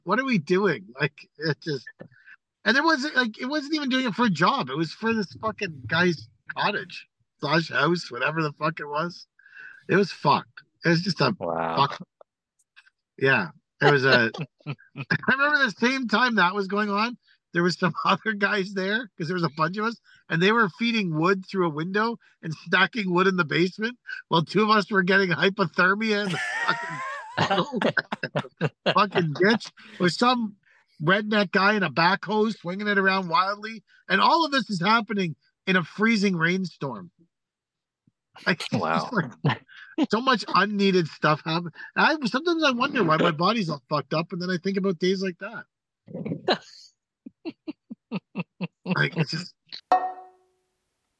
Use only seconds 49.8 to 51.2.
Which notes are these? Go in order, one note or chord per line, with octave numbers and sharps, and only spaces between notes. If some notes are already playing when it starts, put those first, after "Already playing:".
F#4